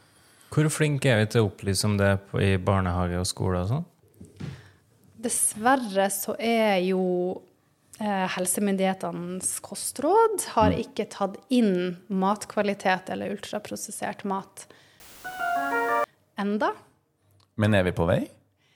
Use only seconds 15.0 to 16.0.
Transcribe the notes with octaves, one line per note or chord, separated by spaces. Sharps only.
F#5
F5
C#4
A#4
D5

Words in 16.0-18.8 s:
enda. Men er vi på vei?